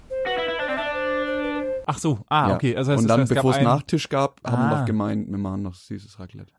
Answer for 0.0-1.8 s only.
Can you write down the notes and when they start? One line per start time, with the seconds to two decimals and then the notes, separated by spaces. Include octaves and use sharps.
0.10 C5
0.27 F#4 B4
0.38 E4
0.49 E4
0.59 D4 C5
0.68 C4 D5
0.76 D4 E5
0.85 D5
0.94 C5
1.26 C5
1.43 B4
1.55 B4
1.59 C5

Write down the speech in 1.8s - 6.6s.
Ach so, ah, Ja. okay. Also das heißt, und dann, bevor es Nachtisch gab, haben wir Ah. noch gemeint, wir machen noch süßes Raclette.